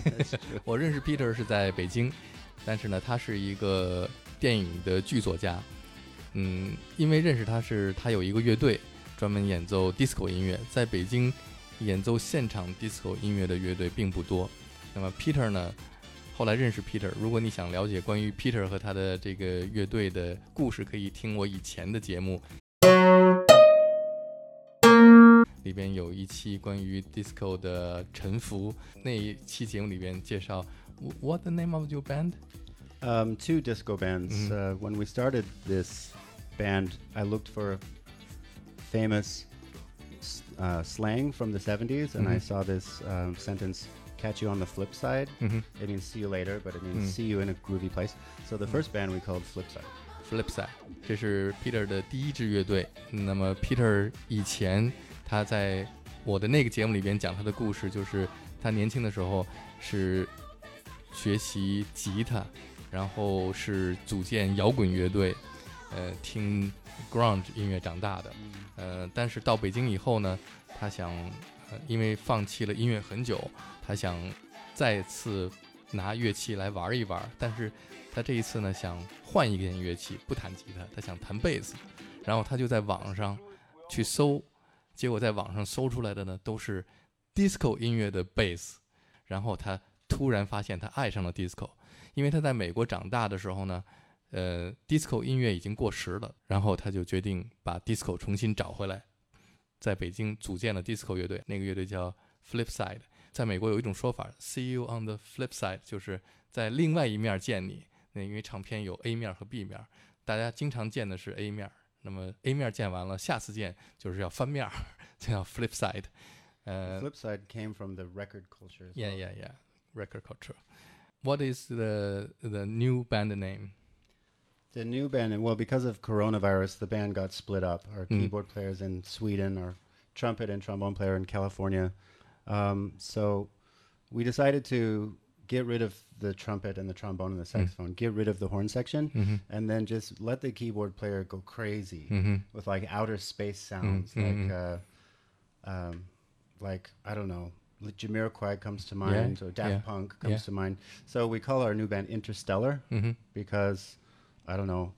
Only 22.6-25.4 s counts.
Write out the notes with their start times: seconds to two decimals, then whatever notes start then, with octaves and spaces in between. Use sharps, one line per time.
22.83 F#3
23.49 D#5
24.83 A#3